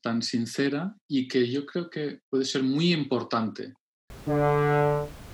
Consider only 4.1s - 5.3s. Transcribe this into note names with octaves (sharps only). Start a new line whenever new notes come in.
D3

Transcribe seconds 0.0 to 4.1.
tan sincera y que yo creo que puede ser muy importante